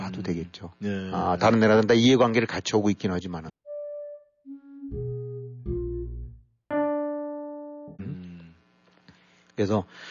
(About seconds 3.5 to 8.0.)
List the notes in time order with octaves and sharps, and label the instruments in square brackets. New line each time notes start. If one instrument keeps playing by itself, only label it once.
[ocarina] D5
C#4
[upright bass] B2 [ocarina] G#4
[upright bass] A#1 [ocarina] F4
[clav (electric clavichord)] D4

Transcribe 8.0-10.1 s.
음. 그래서